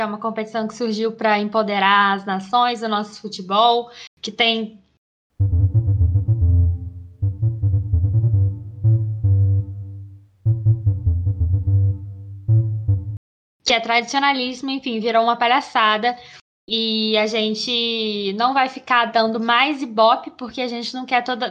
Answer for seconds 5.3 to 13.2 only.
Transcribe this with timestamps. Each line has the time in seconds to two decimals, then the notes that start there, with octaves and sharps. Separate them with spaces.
5.40 G2
5.52 F2
5.60 G2
5.74 A2
5.87 G2
6.00 F2
6.14 G2
6.28 A2
6.41 F2
7.22 G2
7.42 A2
7.62 G2
7.72 G2
7.92 F2
8.03 G2
8.13 A2
8.22 A#2
8.33 G2
8.84 A2
9.23 G2
10.45 A2
10.65 A2
10.86 G2
11.06 F2
11.26 G2
11.40 F2
11.53 G2
11.67 G2
12.48 A2
12.88 G2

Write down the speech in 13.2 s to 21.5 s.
que é tradicionalismo, enfim, virou uma palhaçada. E a gente não vai ficar dando mais ibope, porque a gente não quer toda,